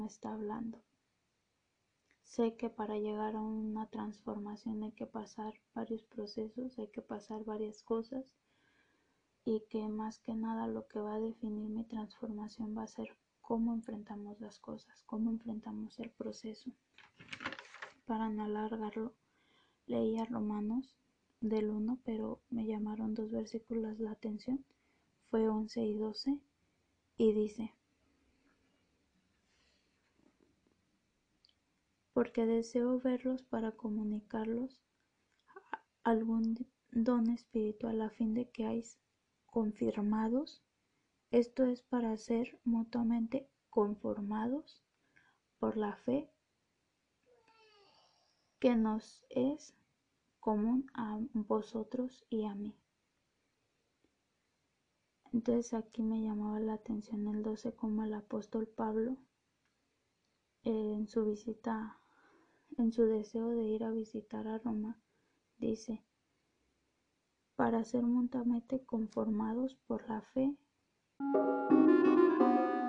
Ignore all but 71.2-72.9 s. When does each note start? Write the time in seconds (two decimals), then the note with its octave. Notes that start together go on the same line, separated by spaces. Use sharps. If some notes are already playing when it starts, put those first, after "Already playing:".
Already playing: C#4
71.34 G4 B4 D#5
71.70 C4 D#4 F#4 G4
71.87 F4
72.04 C4 D#4 F#4 G4
72.17 F4
72.29 E4
72.40 B3 D4 G4 C5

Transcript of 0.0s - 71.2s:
está hablando. Sé que para llegar a una transformación hay que pasar varios procesos, hay que pasar varias cosas y que más que nada lo que va a definir mi transformación va a ser cómo enfrentamos las cosas, cómo enfrentamos el proceso. Para no alargarlo, leía Romanos del 1, pero me llamaron dos versículos la atención. Fue 11 y 12 y dice, porque deseo verlos para comunicarlos algún don espiritual a fin de que hayáis confirmados esto es para ser mutuamente conformados por la fe que nos es común a vosotros y a mí. Entonces aquí me llamaba la atención el 12 como el apóstol Pablo en su visita, en su deseo de ir a visitar a Roma, dice, para ser mutuamente conformados por la fe